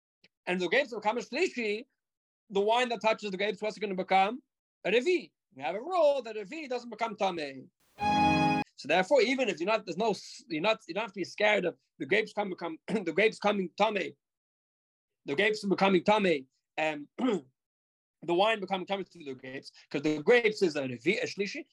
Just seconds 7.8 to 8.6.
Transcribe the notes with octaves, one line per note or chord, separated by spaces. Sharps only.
F2 D#3 G#3 G#5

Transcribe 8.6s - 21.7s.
So therefore, even if you're not, there's no, you're not, you don't have to be scared of the grapes come become the grapes coming tamei. The grapes are becoming tamei. Um, the wine becoming coming through the grapes because the grapes is a revi, a shlishi,